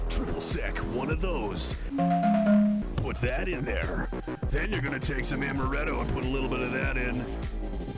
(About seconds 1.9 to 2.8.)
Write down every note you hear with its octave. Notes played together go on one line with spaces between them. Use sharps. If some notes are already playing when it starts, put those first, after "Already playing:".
Already playing: C#4
F3 F5
F5
G#3 F5
E5
G#3 D#5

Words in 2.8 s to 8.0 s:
Put that in there. Then you're gonna take some amaretto and put a little bit of that in.